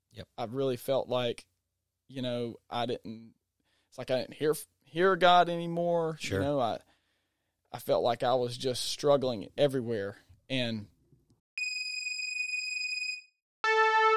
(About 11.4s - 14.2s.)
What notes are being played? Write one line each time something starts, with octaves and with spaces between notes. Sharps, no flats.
D#7
A4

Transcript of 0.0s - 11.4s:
Yep. I really felt like, you know, I didn't. It's like I didn't hear hear God anymore. Sure. You know, I I felt like I was just struggling everywhere, and